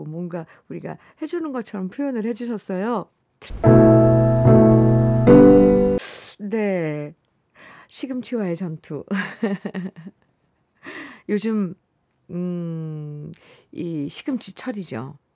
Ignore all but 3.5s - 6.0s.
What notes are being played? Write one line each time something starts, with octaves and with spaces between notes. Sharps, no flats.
B2 A3 E4
B2 A3 E4
D3 G3 B3